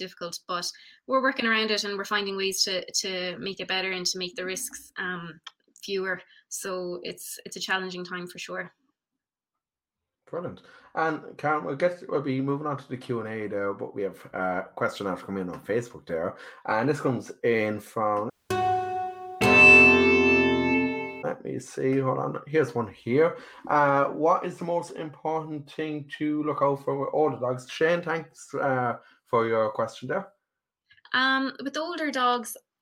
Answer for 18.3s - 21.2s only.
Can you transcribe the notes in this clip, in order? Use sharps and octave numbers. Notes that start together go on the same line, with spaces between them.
F#4
F2 C3 B3 A4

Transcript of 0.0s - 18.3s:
difficult. But we're working around it, and we're finding ways to to make it better and to make the risks um, fewer. So it's it's a challenging time for sure. Brilliant. And Karen, we'll get we'll be moving on to the Q and A there, but we have a question that's come in on Facebook there, and this comes in from.